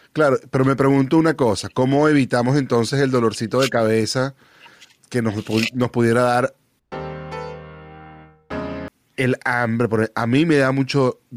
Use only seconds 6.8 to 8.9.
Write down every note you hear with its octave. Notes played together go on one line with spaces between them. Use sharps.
D#2 D#3 G3 C4 G4 A4
A4 B4
E2 C#3 F3 G#3 C4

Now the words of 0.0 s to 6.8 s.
Claro, pero me pregunto una cosa, ¿cómo evitamos entonces el dolorcito de cabeza que nos, nos pudiera dar